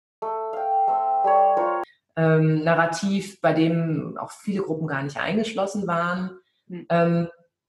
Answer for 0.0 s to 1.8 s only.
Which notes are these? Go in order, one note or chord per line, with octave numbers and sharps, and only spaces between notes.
A3
F5 G5
A3 C4
G3 A3 C#5
F4 A#4 C5 C#5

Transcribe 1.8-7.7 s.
ähm, Narrativ, bei dem auch viele Gruppen gar nicht eingeschlossen waren. Mhm. Ähm,